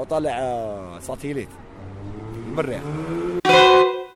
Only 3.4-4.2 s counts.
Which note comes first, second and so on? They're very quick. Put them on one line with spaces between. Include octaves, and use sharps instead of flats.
F#4 B4 C5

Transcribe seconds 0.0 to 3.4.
طالع آه، ساتيليت. المريخ